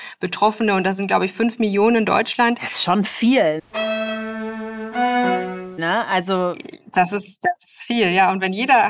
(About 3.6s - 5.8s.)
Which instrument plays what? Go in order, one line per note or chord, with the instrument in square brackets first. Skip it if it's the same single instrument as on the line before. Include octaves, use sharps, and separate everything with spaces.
[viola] A3 [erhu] E5
[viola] B3 [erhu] F#5
[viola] F#3